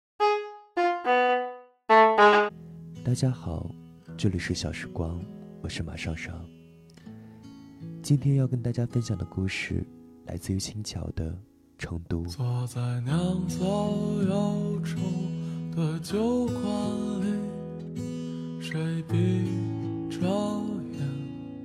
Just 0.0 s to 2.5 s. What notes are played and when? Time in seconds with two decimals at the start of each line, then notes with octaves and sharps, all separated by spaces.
0.20 G#4
0.77 F4
1.05 B3
1.90 A3
2.18 G#3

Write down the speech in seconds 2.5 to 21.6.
大家好，这里是小时光，我是马上上。今天要跟大家分享的故事来自于青桥的成都。坐在酿造忧愁的酒馆里，谁闭着眼？